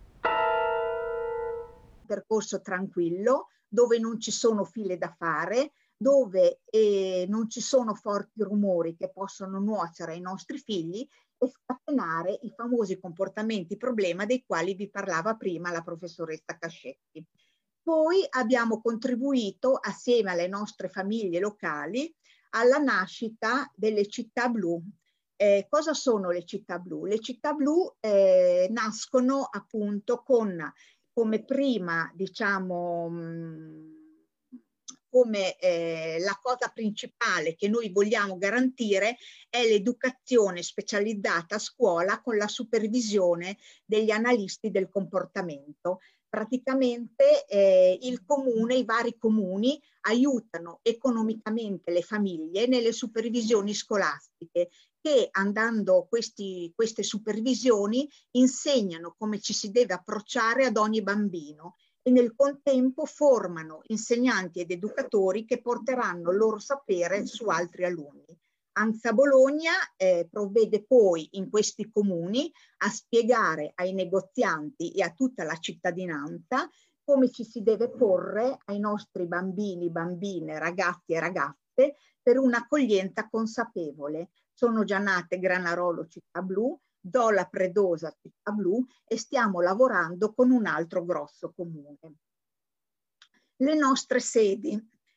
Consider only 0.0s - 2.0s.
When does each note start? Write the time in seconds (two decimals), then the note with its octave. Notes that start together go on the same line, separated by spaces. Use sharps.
0.25 A#4 B4 E5 A5 A#5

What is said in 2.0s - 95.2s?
percorso tranquillo dove non ci sono file da fare, dove eh, non ci sono forti rumori che possono nuocere ai nostri figli e scatenare i famosi comportamenti problema dei quali vi parlava prima la professoressa Cascetti. Poi abbiamo contribuito assieme alle nostre famiglie locali alla nascita delle città blu. Eh, cosa sono le città blu? Le città blu eh, nascono appunto con come prima, diciamo, mh, come eh, la cosa principale che noi vogliamo garantire è l'educazione specializzata a scuola con la supervisione degli analisti del comportamento praticamente eh, il comune, i vari comuni aiutano economicamente le famiglie nelle supervisioni scolastiche che andando questi, queste supervisioni insegnano come ci si deve approcciare ad ogni bambino e nel contempo formano insegnanti ed educatori che porteranno il loro sapere su altri alunni. ANSA Bologna eh, provvede poi in questi comuni a spiegare ai negozianti e a tutta la cittadinanza come ci si deve porre ai nostri bambini, bambine, ragazzi e ragazze per un'accoglienza consapevole. Sono già nate Granarolo Città Blu, Dola Predosa Città Blu e stiamo lavorando con un altro grosso comune. Le nostre sedi.